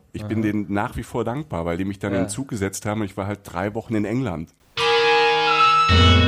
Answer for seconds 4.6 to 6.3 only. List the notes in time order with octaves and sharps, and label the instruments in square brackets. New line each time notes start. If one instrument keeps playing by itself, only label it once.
[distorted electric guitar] D#3 [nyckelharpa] A#4 G#5 [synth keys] B5 D6 D#6
[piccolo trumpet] E6
[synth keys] F2 A2 G#3 [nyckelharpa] A#3 B3 [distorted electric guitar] F#4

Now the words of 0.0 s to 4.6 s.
Ich bin denen nach wie vor dankbar, weil die mich dann Ja. in den Zug gesetzt haben und ich war halt drei Wochen in England.